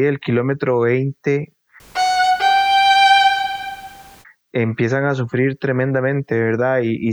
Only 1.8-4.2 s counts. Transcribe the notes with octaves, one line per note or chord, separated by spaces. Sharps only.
F#5
G5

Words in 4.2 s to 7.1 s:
empiezan a sufrir tremendamente, ¿verdad? Y,